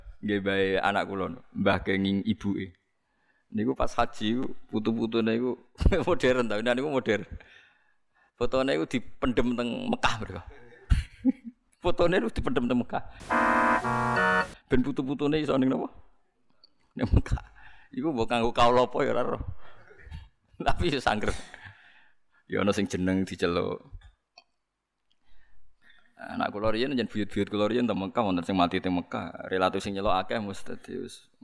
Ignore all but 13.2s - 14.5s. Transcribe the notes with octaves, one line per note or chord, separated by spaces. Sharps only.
A#3 B3 D4 E4 C5 D#5
B2 A#3
F#3 A#4 D#5 A5 F#6